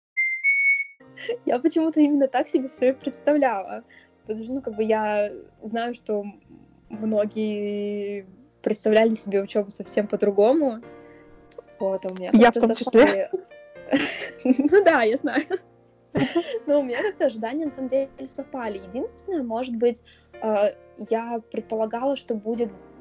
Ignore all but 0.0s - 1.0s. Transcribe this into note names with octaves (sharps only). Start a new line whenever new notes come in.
C7
C#7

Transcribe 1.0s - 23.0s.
Я почему-то именно так себе все и представляла. Потому что, ну, как бы я знаю, что многие представляли себе учебу совсем по-другому. Вот, а у меня я в том числе. ну да, я знаю. Но у меня как-то ожидания на самом деле совпали. Единственное, может быть, э, я предполагала, что будет